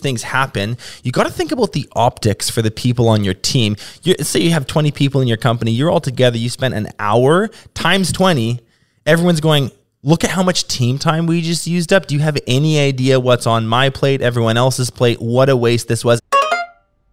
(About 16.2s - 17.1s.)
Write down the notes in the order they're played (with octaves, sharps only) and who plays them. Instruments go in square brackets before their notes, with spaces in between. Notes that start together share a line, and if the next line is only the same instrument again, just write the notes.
[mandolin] C#5
D#5
F5